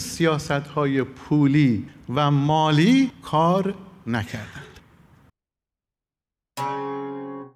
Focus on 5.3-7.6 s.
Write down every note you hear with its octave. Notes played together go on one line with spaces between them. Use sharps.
C#3 F#3 C4 C#4